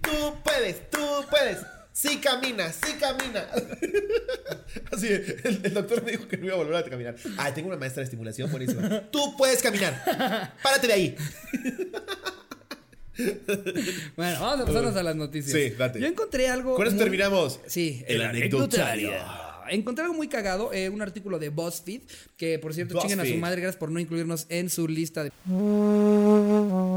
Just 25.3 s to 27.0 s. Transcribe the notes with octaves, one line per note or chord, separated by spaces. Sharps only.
F#3
G#3
F#3